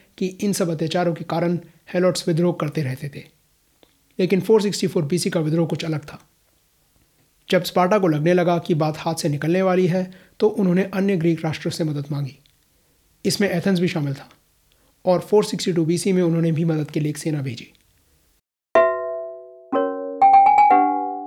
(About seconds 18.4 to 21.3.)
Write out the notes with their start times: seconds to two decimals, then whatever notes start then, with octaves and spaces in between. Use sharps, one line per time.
18.75 F#4 B4 E5
19.72 C#4 F#4 A#4 C#5
20.22 G5
20.33 G5
20.46 G#5
20.58 G#5
20.71 D4 G4 B4 F#5